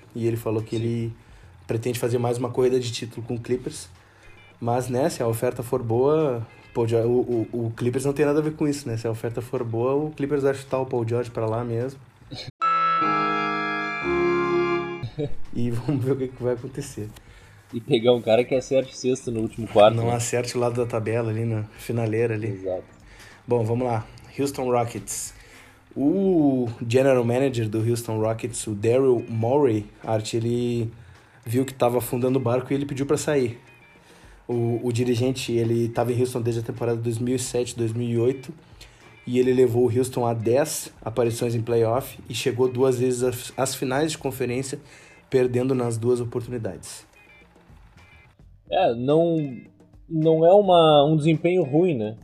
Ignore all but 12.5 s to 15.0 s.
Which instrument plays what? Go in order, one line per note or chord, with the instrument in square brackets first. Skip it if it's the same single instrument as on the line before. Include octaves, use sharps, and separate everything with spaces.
[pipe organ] E3 C#5 [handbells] E6
[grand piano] D#3 G#3 [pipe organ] F5 G#5 D6
[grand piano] C#2 F3 [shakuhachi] F4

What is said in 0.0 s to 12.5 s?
E ele falou que Sim. ele pretende fazer mais uma corrida de título com o Clippers. Mas, né, se a oferta for boa, Paul George, o, o, o Clippers não tem nada a ver com isso, né? Se a oferta for boa, o Clippers vai chutar o Paul George pra lá mesmo.